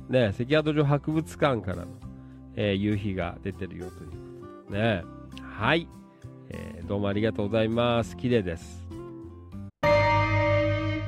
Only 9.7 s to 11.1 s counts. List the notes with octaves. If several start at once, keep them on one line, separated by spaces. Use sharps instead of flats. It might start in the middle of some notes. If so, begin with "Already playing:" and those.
G1 G#2 D#3 D#4 D5 A#5 C7